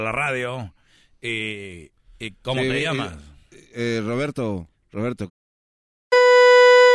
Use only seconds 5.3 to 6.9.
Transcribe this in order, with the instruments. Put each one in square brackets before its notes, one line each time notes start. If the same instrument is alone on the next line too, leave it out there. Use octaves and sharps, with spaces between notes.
[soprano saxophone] B4